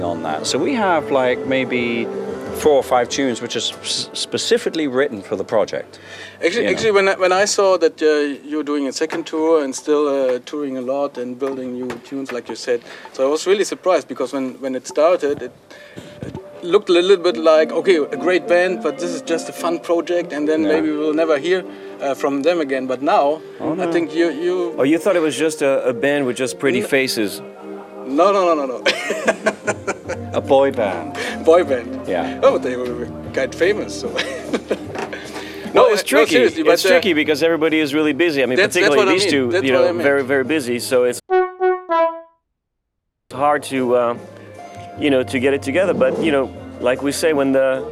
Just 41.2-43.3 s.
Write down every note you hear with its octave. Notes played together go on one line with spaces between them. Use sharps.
F#4
F#4
E4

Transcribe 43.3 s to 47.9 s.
hard to, uh, you know, to get it together. But you know, like we say, when the